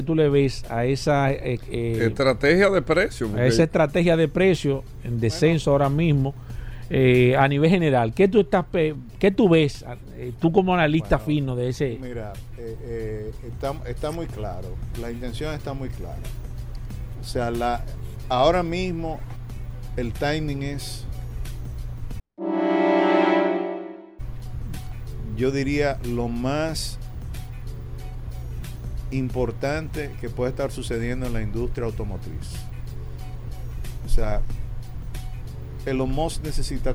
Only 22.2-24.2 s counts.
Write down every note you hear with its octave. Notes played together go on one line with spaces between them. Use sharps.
F#3 G3 D4 E4 F4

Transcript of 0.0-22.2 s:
tú le ves a esa, eh, eh, Estrategia de precio. a esa estrategia de precio en descenso ahora mismo eh, a nivel general? ¿Qué tú, estás, qué tú ves, eh, tú como analista Bueno, fino de ese? Mira, eh, está, está muy claro, la intención está muy clara. O sea, la, ahora mismo el timing es,